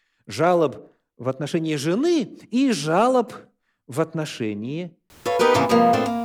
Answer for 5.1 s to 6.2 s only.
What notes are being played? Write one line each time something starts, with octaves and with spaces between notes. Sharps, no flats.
A4 B4 C#5 F5
B3 D#4 G4 A#4 B4
C3 D#3 E3 A#3 B3 C#4
C3 F3 G3 G#3 A#3
A#2 A3 B3 C4 D4 F4
A#3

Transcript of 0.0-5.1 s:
жалоб в отношении жены и жалоб в отношении